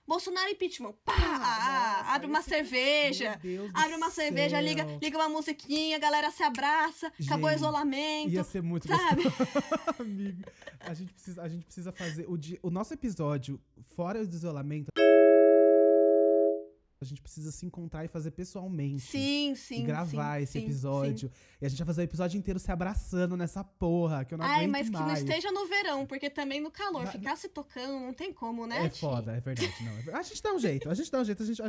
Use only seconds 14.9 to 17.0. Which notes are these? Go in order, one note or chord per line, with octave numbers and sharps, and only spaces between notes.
E4 G#4 C#5 E5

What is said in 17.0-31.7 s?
a gente precisa se encontrar e fazer pessoalmente. Sim, sim. Gravar sim, esse sim, episódio. E a gente vai fazer o episódio inteiro se abraçando nessa porra, que eu sim. não Ai, aguento mas que não mais. esteja no verão, porque também no calor, ficar se tocando não tem como, né? É foda, é verdade. Não, é A gente dá um jeito, a gente dá um jeito, a gente, a